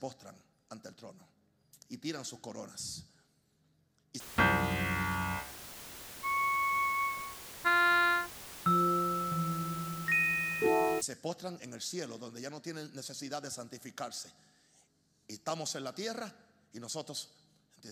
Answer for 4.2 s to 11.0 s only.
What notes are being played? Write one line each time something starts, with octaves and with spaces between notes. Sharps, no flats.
C2 F#2 F3 G6
C#6
F4
F3 E6
E3
A#6 D#7
E4 F#4 A4